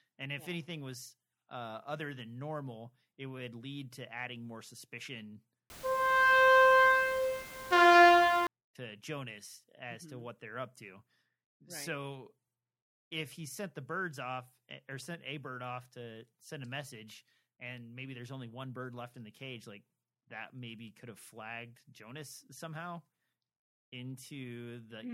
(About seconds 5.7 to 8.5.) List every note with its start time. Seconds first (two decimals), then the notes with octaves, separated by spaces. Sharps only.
5.85 C5
7.72 F4